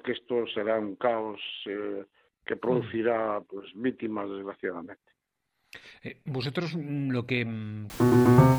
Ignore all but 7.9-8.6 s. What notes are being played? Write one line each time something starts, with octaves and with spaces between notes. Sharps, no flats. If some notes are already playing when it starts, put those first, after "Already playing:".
B2
B2
B2
C3